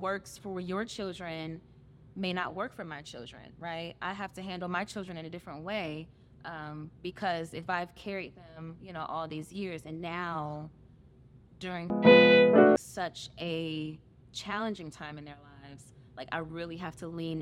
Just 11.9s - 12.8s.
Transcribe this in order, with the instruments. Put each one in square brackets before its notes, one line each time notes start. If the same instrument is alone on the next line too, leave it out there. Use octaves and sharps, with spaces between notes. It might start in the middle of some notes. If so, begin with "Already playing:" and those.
Already playing: [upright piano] F3 G#3 B3
[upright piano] F3 G#3 B3 [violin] B4
[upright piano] A3 D4 F#4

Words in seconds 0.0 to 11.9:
works for your children may not work for my children, right? I have to handle my children in a different way um, because if I've carried them, you know, all these years and now during